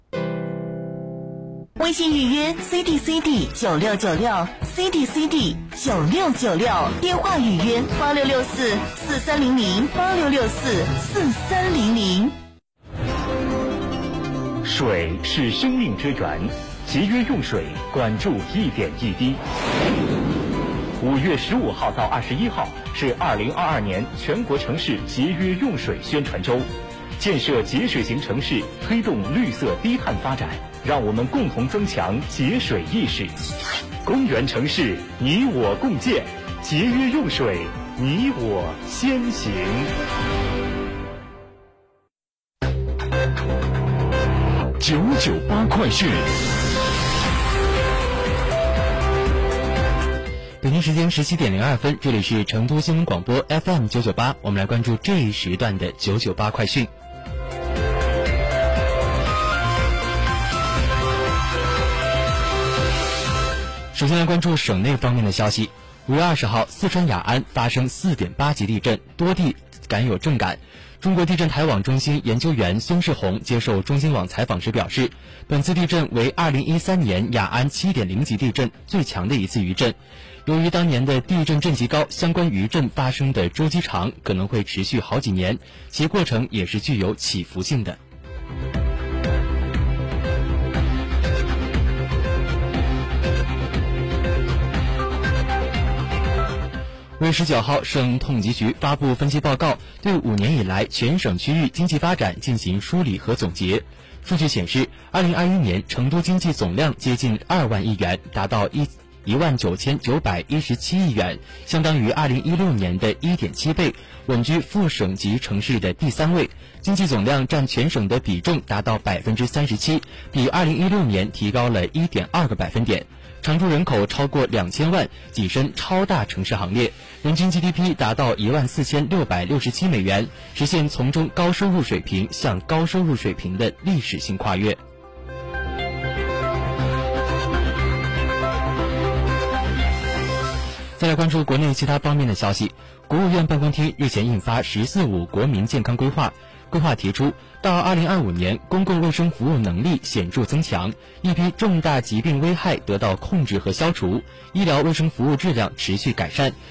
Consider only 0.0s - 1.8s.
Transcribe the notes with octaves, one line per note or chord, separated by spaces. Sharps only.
C3 E3 G3 B4 C5